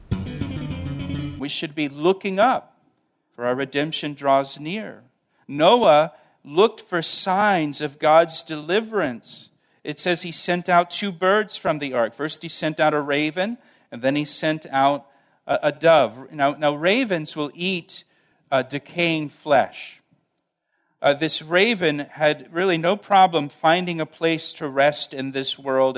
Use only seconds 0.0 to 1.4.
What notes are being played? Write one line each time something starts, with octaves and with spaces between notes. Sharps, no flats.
F#2 F#3
D3 B3
F#2 C#4
C4
D3
B3
F2 C4
C#3
F2 C#4
C#4
C#3
D4